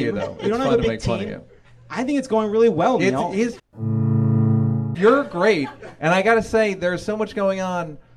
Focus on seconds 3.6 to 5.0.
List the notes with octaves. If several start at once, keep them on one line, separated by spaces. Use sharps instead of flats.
A2 C#3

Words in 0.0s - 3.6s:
you, though. We It's don't have fun a to big make fun of you. I think it's going really well, It's, Neal. it's-